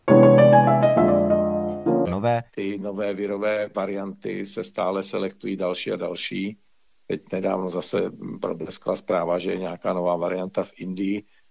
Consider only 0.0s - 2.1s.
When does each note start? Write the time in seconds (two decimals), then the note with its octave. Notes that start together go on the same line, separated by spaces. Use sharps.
0.08 C3 E3 G#3 B3 D4 C#5
0.23 C#5
0.38 D5
0.53 G#5
0.67 E5
0.83 D#5
0.96 F2 D3 F3 G#3 E5
1.08 D5
1.30 D#5
1.86 D3 F3 A#3 C#4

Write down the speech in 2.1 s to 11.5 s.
nové. Ty nové virové varianty se stále selektují další a další Teď nedávno zase probleskla zpráva, že je nějaká nová varianta v Indii,